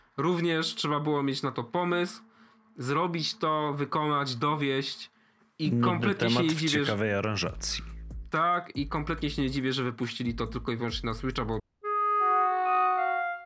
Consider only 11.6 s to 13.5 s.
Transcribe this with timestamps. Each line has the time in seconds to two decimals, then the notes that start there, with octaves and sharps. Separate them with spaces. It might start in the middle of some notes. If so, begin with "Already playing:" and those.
11.84 G#4
12.21 F#4
12.65 D#6
12.97 F5